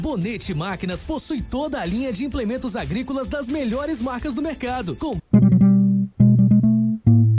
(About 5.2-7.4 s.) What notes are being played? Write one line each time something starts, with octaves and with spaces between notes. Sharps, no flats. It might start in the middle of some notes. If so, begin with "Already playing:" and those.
B2 G#3
G3
F#3
G3
B2 G#3
G3
G#3
A3
A2 A#3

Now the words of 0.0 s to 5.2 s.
Bonete Máquinas possui toda a linha de implementos agrícolas das melhores marcas do mercado, com